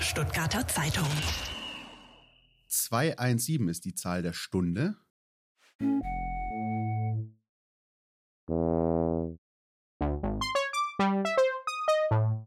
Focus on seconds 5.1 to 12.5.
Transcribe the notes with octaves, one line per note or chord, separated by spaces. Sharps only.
A2 C#4
F1 F#5
A2
E2
D2
G#1
C6
C#5
D6
G3
E5
C5
D#6
D#5
A2